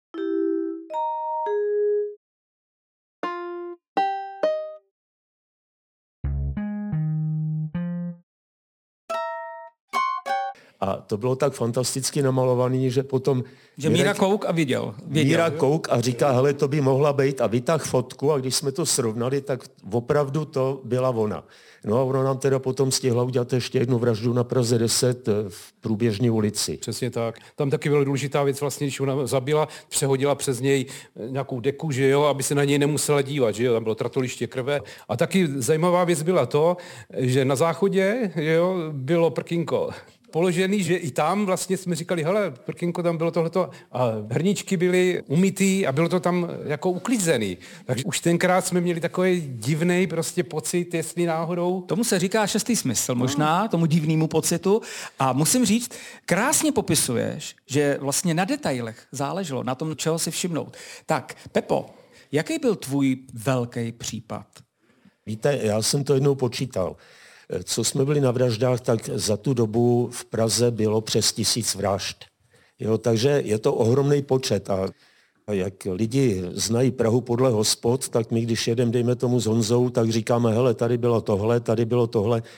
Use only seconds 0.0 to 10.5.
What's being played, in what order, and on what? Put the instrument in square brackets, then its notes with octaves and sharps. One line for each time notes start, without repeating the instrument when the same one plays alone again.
[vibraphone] E4 G4
D#5 A#5
G#4
[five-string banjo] F4
G4
D#5
[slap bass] C#2
G#3
D#3
F3
[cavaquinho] E5 A#5
F#5 C6 C#6
C#5 F#5 G5